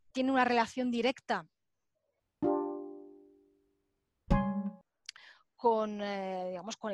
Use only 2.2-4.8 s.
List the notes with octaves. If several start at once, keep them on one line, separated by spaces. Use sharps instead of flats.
D4 F4 G4
G3 G#3 C#5 G#5 C6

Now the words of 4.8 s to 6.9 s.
con, digamos, con